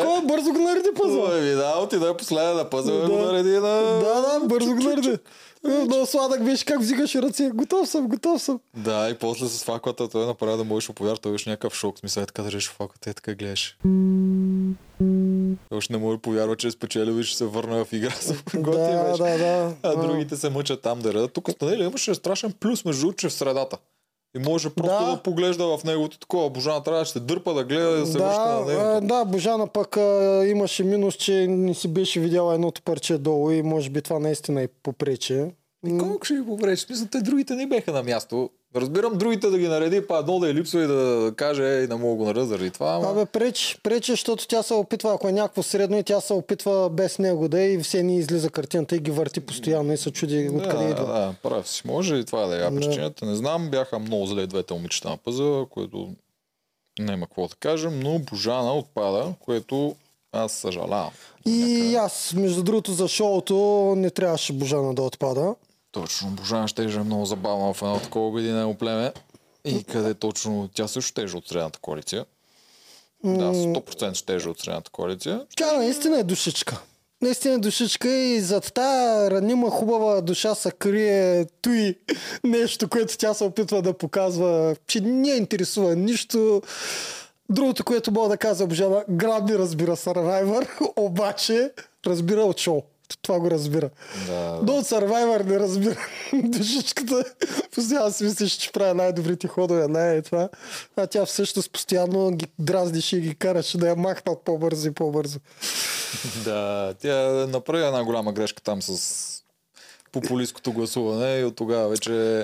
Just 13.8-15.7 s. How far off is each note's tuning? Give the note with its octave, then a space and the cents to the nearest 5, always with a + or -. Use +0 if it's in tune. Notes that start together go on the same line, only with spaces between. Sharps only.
F#3 +35
F#3 +35